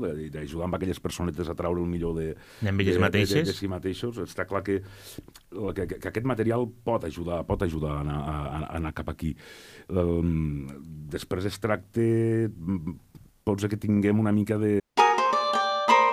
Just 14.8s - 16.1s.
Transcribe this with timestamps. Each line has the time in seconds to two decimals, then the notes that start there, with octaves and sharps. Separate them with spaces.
14.97 F#4 A#4 G#5 D#6
15.18 C5
15.33 D5
15.53 D5 G5
15.88 A#4 C5 B5 D#6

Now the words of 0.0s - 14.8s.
De- d'ajudar amb aquelles personetes a treure el millor de, de, de, mateixes. de, de si mateixos. Està clar que, que, que aquest material pot ajudar, pot ajudar a anar, a, a anar cap aquí. Um, després es tracta, mm, pot ser que tinguem una mica de...